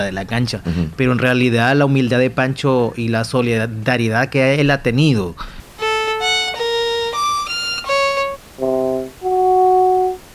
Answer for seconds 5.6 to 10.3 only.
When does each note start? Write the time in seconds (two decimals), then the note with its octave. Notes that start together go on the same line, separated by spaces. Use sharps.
5.80 A4
6.22 F#5
6.56 A#4
7.14 D6
7.48 F6
7.86 C#5
8.60 C3
9.23 F#4